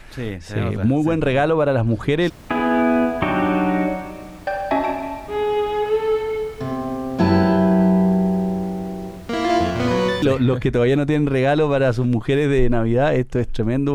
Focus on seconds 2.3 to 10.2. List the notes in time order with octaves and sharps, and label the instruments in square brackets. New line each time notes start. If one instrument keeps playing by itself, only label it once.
[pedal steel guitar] B3 E4 G#4
F#3 D4 D#4 F#4 G4
[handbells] D5 G5 G6
C#4 F#4 D#5 E5 G#5 A5
A5 D7
[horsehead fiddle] G#4
A4
[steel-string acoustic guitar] C3
F#2 F#3 E4 G4 B4 A5
[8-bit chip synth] A#3 E4
E4 F4
F2
A#2 B3
F#3 B4
A6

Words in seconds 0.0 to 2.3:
Ah, sí, muy buen regalo para las mujeres.